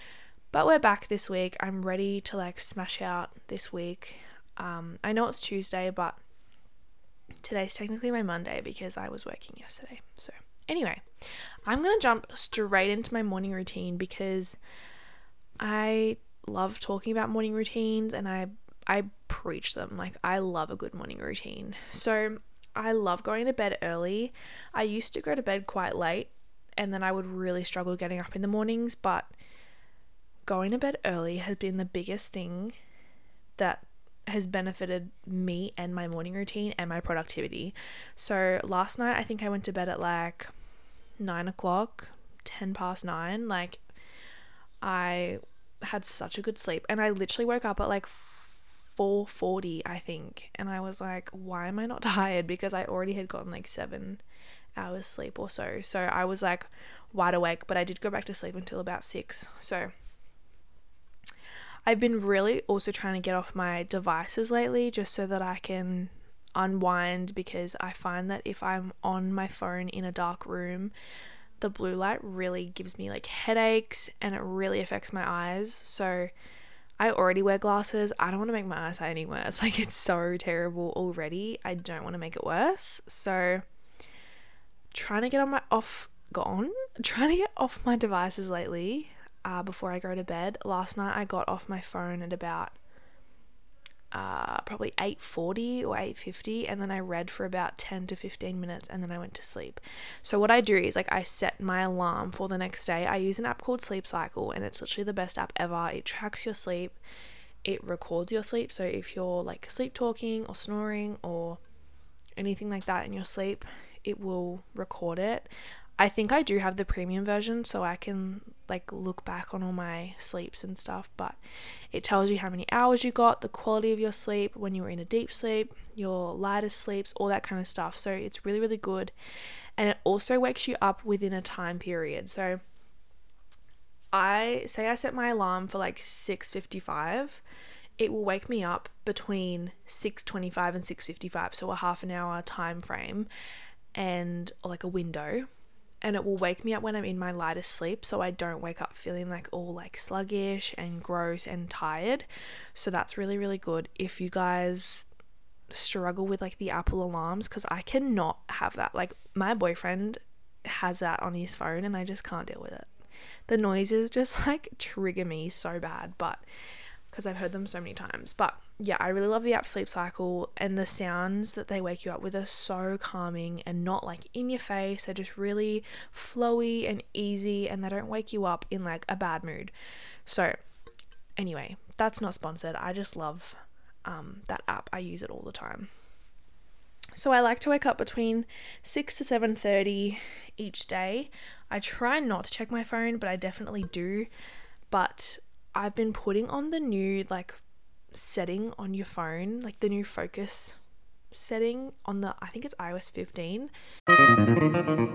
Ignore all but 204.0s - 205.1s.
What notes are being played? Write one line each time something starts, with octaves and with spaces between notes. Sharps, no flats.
F3 D#5
C#3
A#2
G#2
A#2
F3
D#3
F3
D#3
A#2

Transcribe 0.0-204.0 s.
But we're back this week. I'm ready to like smash out this week. Um, I know it's Tuesday, but today's technically my Monday because I was working yesterday. So, anyway, I'm going to jump straight into my morning routine because I love talking about morning routines and I I preach them. Like I love a good morning routine. So, I love going to bed early. I used to go to bed quite late and then I would really struggle getting up in the mornings, but going to bed early has been the biggest thing that has benefited me and my morning routine and my productivity. So last night, I think I went to bed at like nine o'clock, 10 past nine. Like, I had such a good sleep, and I literally woke up at like 4:40, I think, and I was like, why am I not tired? Because I already had gotten like seven hours sleep or so. So I was like wide awake, but I did go back to sleep until about six. So I've been really also trying to get off my devices lately just so that I can unwind because I find that if I'm on my phone in a dark room, the blue light really gives me like headaches and it really affects my eyes. So I already wear glasses. I don't want to make my eyesight any worse. Like it's so terrible already. I don't want to make it worse. So trying to get on my off gone, trying to get off my devices lately uh, before I go to bed. Last night I got off my phone at about uh, probably 8.40 or 8.50 and then i read for about 10 to 15 minutes and then i went to sleep. So what i do is like i set my alarm for the next day. I use an app called sleep cycle and it's literally the best app ever. It tracks your sleep. It records your sleep. So if you're like sleep talking or snoring or anything like that in your sleep it will record it I think I do have the premium version so I can like look back on all my sleeps and stuff, but it tells you how many hours you got, the quality of your sleep, when you were in a deep sleep, your lightest sleeps, all that kind of stuff. So it's really really good. And it also wakes you up within a time period. So I say I set my alarm for like 6:55, it will wake me up between 6:25 and 6:55, so a half an hour time frame and like a window and it will wake me up when I'm in my lightest sleep so I don't wake up feeling like all like sluggish and gross and tired. So that's really really good if you guys struggle with like the Apple alarms cuz I cannot have that. Like my boyfriend has that on his phone and I just can't deal with it. The noises just like trigger me so bad, but because I've heard them so many times. But yeah, I really love the app Sleep Cycle and the sounds that they wake you up with are so calming and not like in your face. They're just really flowy and easy and they don't wake you up in like a bad mood. So, anyway, that's not sponsored. I just love um, that app. I use it all the time. So I like to wake up between 6 to 7:30 each day. I try not to check my phone, but I definitely do. But I've been putting on the new like setting on your phone, like the new focus setting on the I think it's iOS 15.